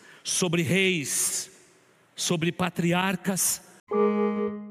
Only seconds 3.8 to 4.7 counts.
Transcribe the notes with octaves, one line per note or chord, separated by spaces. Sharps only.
G#3 G#4 A#4 D6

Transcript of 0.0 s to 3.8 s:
sobre reis, sobre patriarcas,